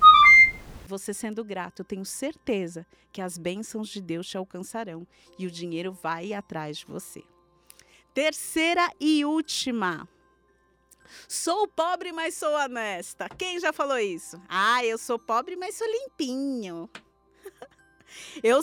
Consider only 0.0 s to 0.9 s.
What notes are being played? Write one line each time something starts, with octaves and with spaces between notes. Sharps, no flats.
D#6
D6
C7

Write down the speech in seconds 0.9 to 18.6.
você sendo grato, eu tenho certeza que as bênçãos de Deus te alcançarão e o dinheiro vai atrás de você. Terceira e última. Sou pobre, mas sou honesta. Quem já falou isso? Ah, eu sou pobre, mas sou limpinho. eu